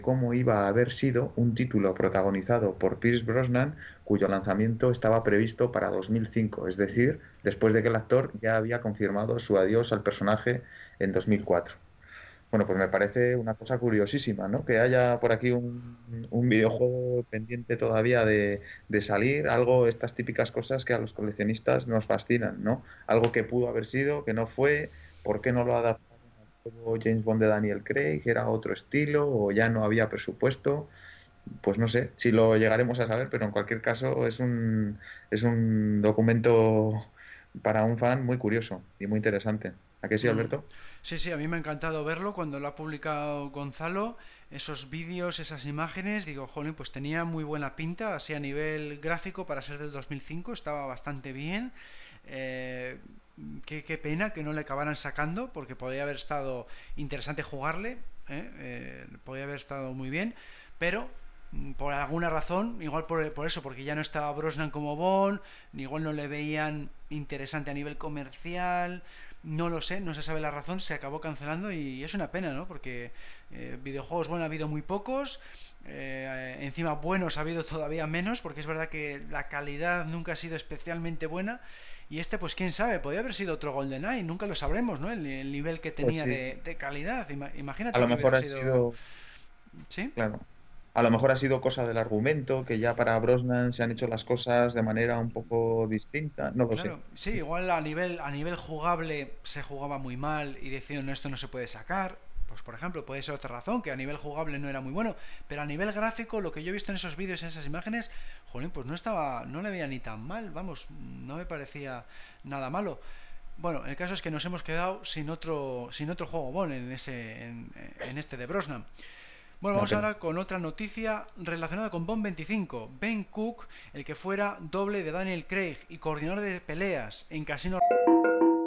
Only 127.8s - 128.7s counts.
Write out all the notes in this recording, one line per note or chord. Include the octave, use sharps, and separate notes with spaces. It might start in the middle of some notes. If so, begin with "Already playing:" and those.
Already playing: F5
B4
E4
B4
E4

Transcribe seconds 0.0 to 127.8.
cómo iba a haber sido un título protagonizado por Pierce Brosnan cuyo lanzamiento estaba previsto para 2005, es decir, después de que el actor ya había confirmado su adiós al personaje en 2004. Bueno, pues me parece una cosa curiosísima, ¿no? Que haya por aquí un, videojuego pendiente todavía de, de, salir, algo, estas típicas cosas que a los coleccionistas nos fascinan, ¿no? Algo que pudo haber sido, que no fue, ¿por qué no lo adaptaron al James Bond de Daniel Craig? ¿Era otro estilo o ya no había presupuesto? Pues no sé si lo llegaremos a saber, pero en cualquier caso es un, es un documento para un fan muy curioso y muy interesante. ¿A qué sí, mm. Alberto? Sí, sí, a mí me ha encantado verlo cuando lo ha publicado Gonzalo, esos vídeos, esas imágenes, digo, joder, pues tenía muy buena pinta, así a nivel gráfico para ser del 2005, estaba bastante bien. Eh, qué, pena que no le acabaran sacando, porque podría haber estado interesante jugarle, ¿eh? Eh, podría haber estado muy bien, pero mm, por alguna razón, igual por, por, eso, porque ya no estaba Brosnan como Bond, igual no le veían interesante a nivel comercial, no lo sé, no se sabe la razón, se acabó cancelando y es una pena, ¿no? Porque eh, videojuegos, bueno, ha habido muy pocos, encima buenos ha habido todavía menos, porque es verdad que la calidad nunca ha sido especialmente buena y este, pues quién sabe, podría haber sido otro GoldenEye, nunca lo sabremos, ¿no? El, nivel que tenía pues de, calidad. Imagínate. A lo mejor ha sido... Sí. Claro. A lo mejor ha sido cosa del argumento, que ya para Brosnan se han hecho las cosas de manera un poco distinta. No lo sé. Sí, igual a nivel, a nivel jugable se jugaba muy mal y decían esto no se puede sacar. Pues por ejemplo, puede ser otra razón, que a nivel jugable no era muy bueno, pero a nivel gráfico, lo que yo he visto en esos vídeos, en esas imágenes, jolín, pues no estaba, no le veía ni tan mal, vamos, no me parecía nada malo. Bueno, el caso es que nos hemos quedado sin otro, sin otro juego bueno en ese, en, este de Brosnan. Bueno, vamos ahora con otra noticia relacionada con Bond 25. Ben Cook, el que fuera doble de Daniel Craig y coordinador de peleas en Casino